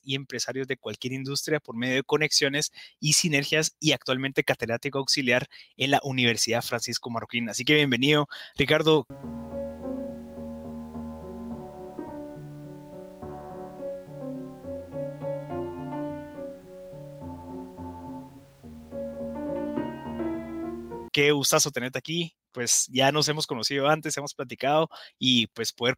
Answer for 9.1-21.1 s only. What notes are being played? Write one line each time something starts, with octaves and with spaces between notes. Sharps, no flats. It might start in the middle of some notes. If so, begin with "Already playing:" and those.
Already playing: C#3 C#4
D#2
D#2 C#4
F#3 C4
C#4
D#2
D#2
D#2
D#2
F#3
D2
F#3
D#4
D2 D4
D3
F#3
F#3
D2
F#3
F#3 C#4
D3
C4
F#3
F2 C#4
D3 C#4
D3 C#4
F2 F4
D3
D4
F2
F#3 C#4
F#3
D3
F2
F#3
F2
C#3
C#3
D#2
D#2 C#4
C#4
D#2
D4
F3 C#4
D4
C#3 D#4
D#2
E4
D#2
D#2 F4
F3 A#4